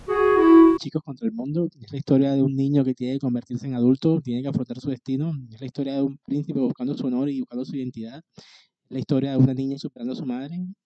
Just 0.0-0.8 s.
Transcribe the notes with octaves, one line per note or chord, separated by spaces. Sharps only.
F#4 G#4
E4 F#4